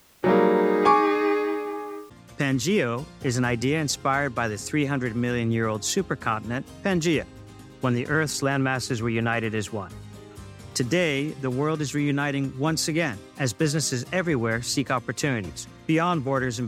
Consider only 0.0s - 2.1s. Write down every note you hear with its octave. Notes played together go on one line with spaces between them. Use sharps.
F#3 G3 A#3 D#4 G#4
G#5 C#6 D6